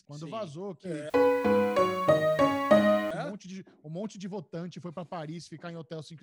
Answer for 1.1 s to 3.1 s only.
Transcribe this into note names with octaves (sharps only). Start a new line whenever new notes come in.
C#4 B4
G#2 B4
F#3 C#5
D#3 D#5
C#4 C#5
G#2 D#5